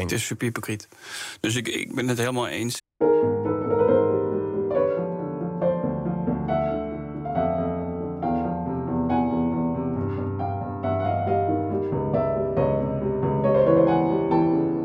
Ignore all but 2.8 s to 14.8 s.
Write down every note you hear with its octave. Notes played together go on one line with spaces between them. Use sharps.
D#3 G#4 A#4
G#2
D#3 A4 B4
A4
G#2 A#4
B4
G#2 A#4 C5
G3
G3
G3
D5
D3 B4 C#5
F3
D3
F3
F3 C5 D5
D2
F3
D2
D3 E5 F#5
D3
D3
D3
F5
F2 E5 F#5
F2
F2
D3
E2 F5 G5
F3
C3
E2
E2 F#5 G#5
E2
E2
C3
G2
G2
G2 F5 G5
G2
G2 E5 F#5
F#5
G2 D#5 F5
F#5
G3 D#5 F5
D#3
G3
C#2
C#2 D5 E5
G3
C#2 C#5 D#5
C3
G3
C#2
G3 C#5 D#5
C5 D5
E3 B4 C#5
C5 D5
E3 F#5 G#5
G3
E3 G5 A5
C#3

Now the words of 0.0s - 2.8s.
Het is super hypocriet. Dus ik, ik ben het helemaal eens.